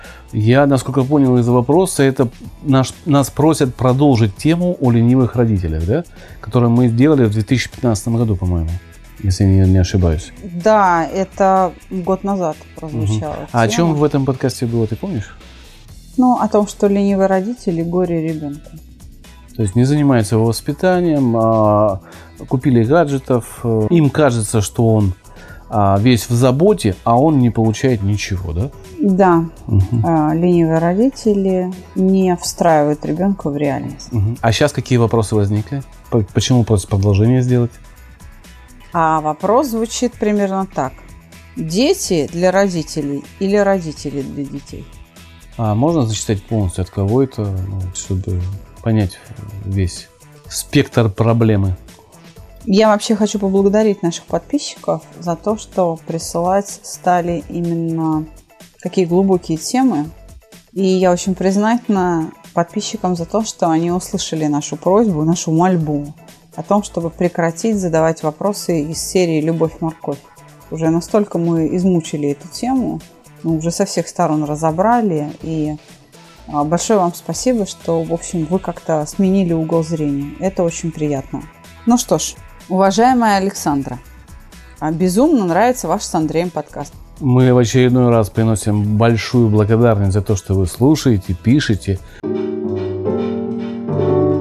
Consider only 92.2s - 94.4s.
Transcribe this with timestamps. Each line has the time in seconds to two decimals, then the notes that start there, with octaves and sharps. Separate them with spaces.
92.23 A2 F#3 D#4 G4
92.64 G2 F#3
93.05 A#2 G3 A4 C5
93.46 A#2 G3
93.88 G2 D3 G3 G4 A#4
93.98 F#4 A4
94.09 D4 F#4
94.19 D#4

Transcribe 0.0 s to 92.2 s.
Я, насколько понял из вопроса, это наш, нас просят продолжить тему о ленивых родителях, да? Которую мы сделали в 2015 году, по-моему, если я не ошибаюсь. Да, это год назад прозвучало. Угу. А о чем в этом подкасте было, ты помнишь? Ну, о том, что ленивый родитель и горе ребенка. То есть не занимается его воспитанием, а купили гаджетов, э, им кажется, что он а, весь в заботе, а он не получает ничего, да? Да. Угу. Ленивые родители не встраивают ребенка в реальность. Угу. А сейчас какие вопросы возникли? Почему просто продолжение сделать? А вопрос звучит примерно так. Дети для родителей или родители для детей? А можно зачитать полностью от кого это, ну, чтобы понять весь спектр проблемы? Я вообще хочу поблагодарить наших подписчиков за то, что присылать стали именно такие глубокие темы. И я очень признательна подписчикам за то, что они услышали нашу просьбу, нашу мольбу о том, чтобы прекратить задавать вопросы из серии «Любовь-морковь». Уже настолько мы измучили эту тему, мы уже со всех сторон разобрали, и а, большое вам спасибо, что, в общем, вы как-то сменили угол зрения. Это очень приятно. Ну что ж, уважаемая Александра, а, безумно нравится ваш с Андреем подкаст. Мы в очередной раз приносим большую благодарность за то, что вы слушаете, пишете